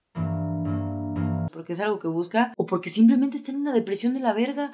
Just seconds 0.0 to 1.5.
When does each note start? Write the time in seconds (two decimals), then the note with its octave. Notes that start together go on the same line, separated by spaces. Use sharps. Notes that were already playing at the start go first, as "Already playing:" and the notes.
0.15 G2 E3 A#3
0.65 G2 E3 A#3
1.16 G2 E3 A#3